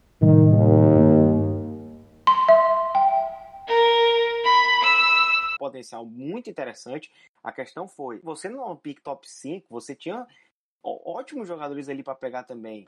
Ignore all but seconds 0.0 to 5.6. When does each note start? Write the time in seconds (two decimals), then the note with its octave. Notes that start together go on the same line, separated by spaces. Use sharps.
0.21 A2 C3 D#3 G3
0.53 D#2
0.95 G2 A#3
2.27 C6
2.49 E5
2.95 G5
3.68 A#4
4.44 B5
4.83 E6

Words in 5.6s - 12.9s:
potencial muito interessante. A questão foi, você não é um pick top 5, você tinha ótimos jogadores ali para pegar também.